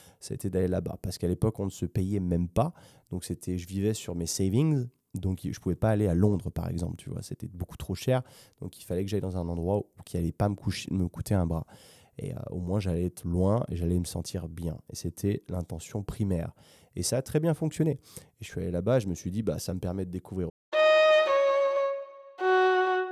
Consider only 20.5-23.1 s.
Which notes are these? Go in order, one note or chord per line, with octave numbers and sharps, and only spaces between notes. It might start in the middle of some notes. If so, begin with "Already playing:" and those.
D#5
C#5
F#4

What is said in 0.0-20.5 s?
C'était d'aller là-bas. Parce qu'à l'époque, on ne se payait même pas. Donc, c'était, je vivais sur mes savings. Donc, je ne pouvais pas aller à Londres, par exemple. Tu vois, c'était beaucoup trop cher. Donc, il fallait que j'aille dans un endroit qui n'allait pas me coûter un bras. Et euh, au moins, j'allais être loin et j'allais me sentir bien. Et c'était l'intention primaire. Et ça a très bien fonctionné. Et je suis allé là-bas, je me suis dit, bah, ça me permet de découvrir